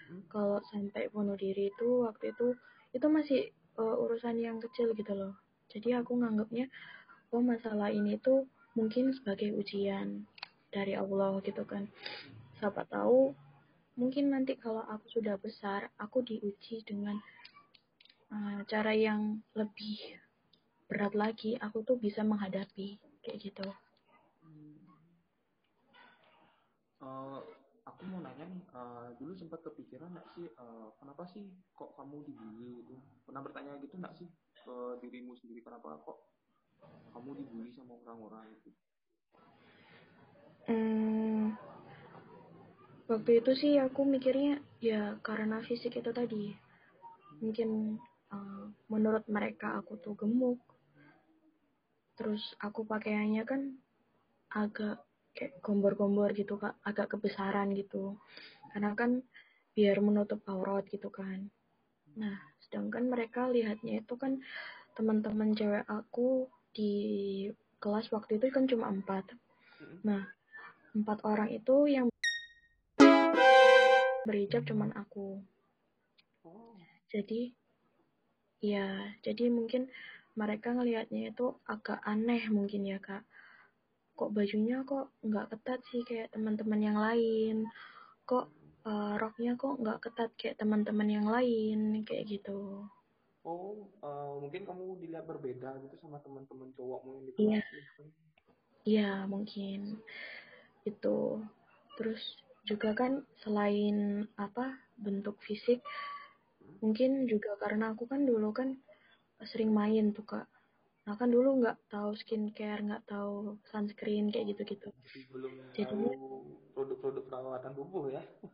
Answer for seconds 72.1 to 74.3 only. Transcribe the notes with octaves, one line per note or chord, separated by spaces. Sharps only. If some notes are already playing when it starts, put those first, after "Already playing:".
A#6
C#4 E4 G#4
B4 C5 G5